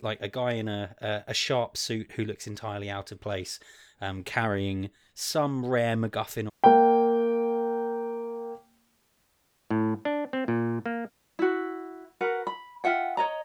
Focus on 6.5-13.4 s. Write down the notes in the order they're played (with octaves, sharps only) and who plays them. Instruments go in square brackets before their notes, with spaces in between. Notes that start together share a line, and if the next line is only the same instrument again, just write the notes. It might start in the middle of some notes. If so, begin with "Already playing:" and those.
[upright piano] A#3 G5
[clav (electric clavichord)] A2
D4
C4
A#2
A#3
[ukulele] E4 F#4
F#4 A#4 B4 F#5
B5
F4 E5 F#5 G5
C#5 D#5 A#5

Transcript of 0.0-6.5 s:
like a guy in a, a, a sharp suit who looks entirely out of place, um, carrying some rare MacGuffin